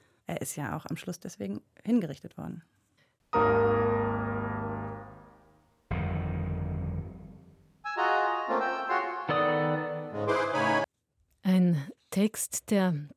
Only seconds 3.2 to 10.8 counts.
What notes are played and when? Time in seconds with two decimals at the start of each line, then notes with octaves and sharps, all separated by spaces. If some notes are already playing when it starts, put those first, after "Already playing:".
3.33 G#1 D#2 A#3 A#4 A#5 D#6
5.90 G1 F2 D#3
7.85 G#5 E6
7.97 F4 F#4 G#4 D#5 A#5
8.27 D#5
8.48 A3 A#3 C4 C#4 F4
8.60 G5 E6
8.89 F4 F#4 G#4 C#5 C6
9.29 D#3 B3 A4 D5 D#6
10.12 G#2 C#3 G#3
10.27 E4 G#4 B4 C5 C6 D6
10.54 A2 C#3 D#4 C#5 G#5 B5